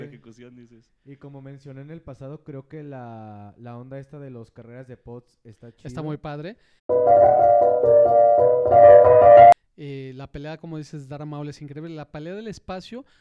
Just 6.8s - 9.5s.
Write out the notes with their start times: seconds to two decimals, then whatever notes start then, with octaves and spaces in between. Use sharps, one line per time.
6.89 B4 D#5
7.06 D5 F5
7.16 F5
7.22 D#5 F#5
7.39 D5 F5
7.61 B4 D#5
7.83 A#4 D5
8.05 D5 F5
8.38 B4 D#5
8.65 D#5
8.71 D5 F5
8.83 D5
8.88 B4 D#5
9.04 B4 D#5
9.21 D5 F5
9.37 F5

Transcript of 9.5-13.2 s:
Eh, la pelea, como dices, Dara Maul es increíble. La pelea del espacio,